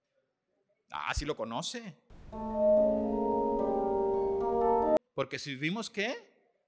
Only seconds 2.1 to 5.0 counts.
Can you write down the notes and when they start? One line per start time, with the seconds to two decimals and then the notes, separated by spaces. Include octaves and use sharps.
2.32 A3
2.50 D#5
2.77 C#3
2.99 A#3
3.12 A#5
3.31 G#4
3.59 G3
3.78 A#4
4.13 C#6
4.40 A#3
4.61 A4
4.82 D#4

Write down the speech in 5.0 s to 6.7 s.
porque si vivimos, ¿qué?